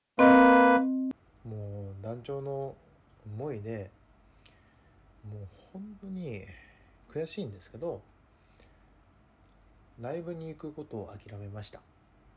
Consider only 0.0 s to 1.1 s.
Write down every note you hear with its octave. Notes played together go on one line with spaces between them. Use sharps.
A#3 C4 B4 D#5